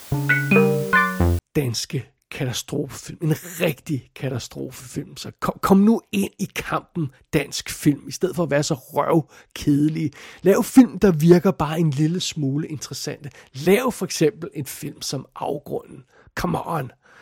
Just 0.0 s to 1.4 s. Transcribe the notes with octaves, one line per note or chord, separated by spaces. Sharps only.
C#3 D4
F#6 B6 C#7
G3 A#4 D#7
F#3 C6 D6 F#6 A6
F2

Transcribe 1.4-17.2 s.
danske katastrofefilm. En rigtig katastrofefilm. Så kom, kom nu ind i kampen dansk film, i stedet for at være så røv kedelig. Lav film, der virker bare en lille smule interessante. Lav for eksempel en film som Afgrunden. Come on,